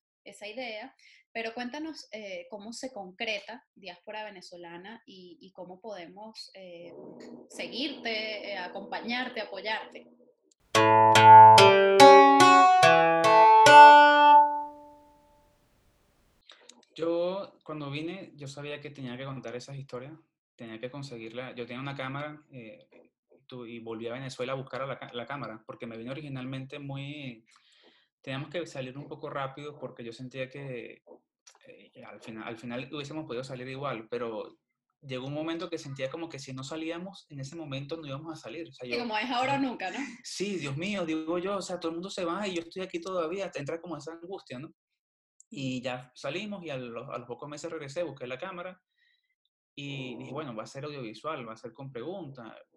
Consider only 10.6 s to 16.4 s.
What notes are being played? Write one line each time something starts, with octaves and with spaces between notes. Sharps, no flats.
A2
A2
G3
C#4
F#4
E3
A3
D4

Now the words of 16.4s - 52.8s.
Yo, cuando vine, yo sabía que tenía que contar esas historias, tenía que conseguirla. Yo tenía una cámara eh, y volví a Venezuela a buscar la, la, cámara, porque me vine originalmente muy... Teníamos que salir un poco rápido porque yo sentía que eh, al, final, al final hubiésemos podido salir igual, pero llegó un momento que sentía como que si no salíamos en ese momento no íbamos a salir. O sea, como es ahora o nunca, ¿no? Sí, Dios mío, digo yo, o sea, todo el mundo se va y yo estoy aquí todavía, te entra como esa angustia, ¿no? Y ya salimos y a los, a los pocos meses regresé, busqué la cámara y dije, bueno, va a ser audiovisual, va a ser con preguntas.